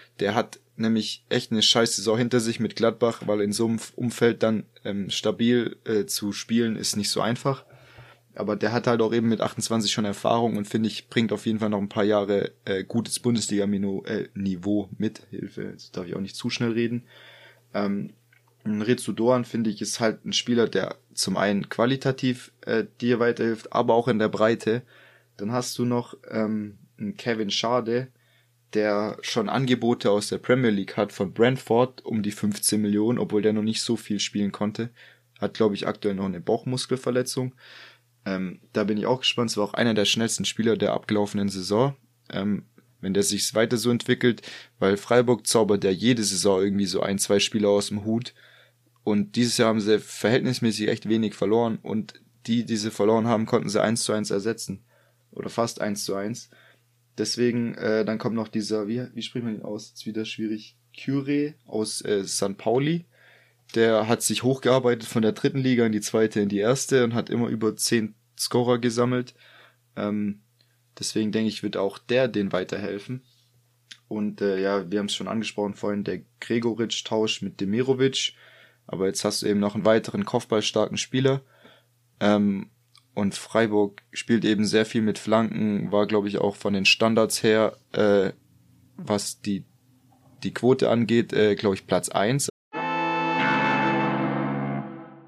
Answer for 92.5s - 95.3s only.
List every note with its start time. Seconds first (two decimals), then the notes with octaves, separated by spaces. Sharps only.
92.74 E3 C4 A4
93.39 C#2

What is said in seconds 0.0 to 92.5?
Der hat nämlich echt eine scheiß Saison hinter sich mit Gladbach, weil in so einem Umfeld dann ähm, stabil äh, zu spielen ist nicht so einfach aber der hat halt auch eben mit 28 schon Erfahrung und finde ich, bringt auf jeden Fall noch ein paar Jahre äh, gutes Bundesliga-Niveau äh, mit. Hilfe, jetzt darf ich auch nicht zu schnell reden. Ähm, Ritsu Doan, finde ich, ist halt ein Spieler, der zum einen qualitativ äh, dir weiterhilft, aber auch in der Breite. Dann hast du noch ähm, einen Kevin Schade, der schon Angebote aus der Premier League hat von Brentford um die 15 Millionen, obwohl der noch nicht so viel spielen konnte. Hat, glaube ich, aktuell noch eine Bauchmuskelverletzung. Ähm, da bin ich auch gespannt. Es war auch einer der schnellsten Spieler der abgelaufenen Saison. Ähm, wenn der sich weiter so entwickelt, weil Freiburg zaubert ja jede Saison irgendwie so ein, zwei Spieler aus dem Hut. Und dieses Jahr haben sie verhältnismäßig echt wenig verloren und die, die sie verloren haben, konnten sie eins zu eins ersetzen. Oder fast eins zu eins. Deswegen, äh, dann kommt noch dieser, wie, wie spricht man ihn aus? Ist wieder schwierig. Cure aus äh, St. Pauli. Der hat sich hochgearbeitet von der dritten Liga in die zweite, in die erste und hat immer über zehn Scorer gesammelt. Ähm, deswegen denke ich, wird auch der den weiterhelfen. Und äh, ja, wir haben es schon angesprochen vorhin, der Gregoritsch-Tausch mit Demirovic. Aber jetzt hast du eben noch einen weiteren kopfballstarken Spieler. Ähm, und Freiburg spielt eben sehr viel mit Flanken, war, glaube ich, auch von den Standards her, äh, was die, die Quote angeht, äh, glaube ich, Platz eins.